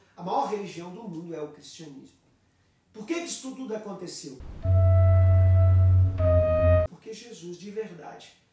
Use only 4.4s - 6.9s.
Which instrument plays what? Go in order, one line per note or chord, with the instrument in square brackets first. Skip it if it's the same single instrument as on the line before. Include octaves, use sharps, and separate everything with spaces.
[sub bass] F#2 [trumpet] E5
[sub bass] F2 [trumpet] D#5
[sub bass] E2
F2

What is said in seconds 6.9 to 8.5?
Porque Jesus, de verdade,